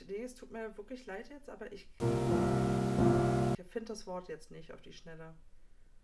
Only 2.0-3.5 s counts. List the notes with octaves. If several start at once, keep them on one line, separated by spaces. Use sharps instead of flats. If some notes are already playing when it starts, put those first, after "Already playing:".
Already playing: C2 A#2 A#4
C2 A#2
C2 A#2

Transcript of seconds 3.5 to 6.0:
finde das Wort jetzt nicht auf die Schnelle.